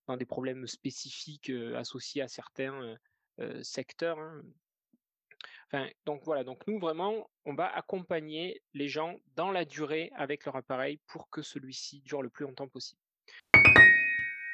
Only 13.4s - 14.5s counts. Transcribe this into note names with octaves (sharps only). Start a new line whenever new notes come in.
C#7
D#7
A#6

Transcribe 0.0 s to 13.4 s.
problèmes spécifiques associés à certains secteurs. Hein. Enfin, donc voilà, donc nous vraiment, on va accompagner les gens dans la durée avec leur appareil pour que celui-ci dure le plus longtemps possible.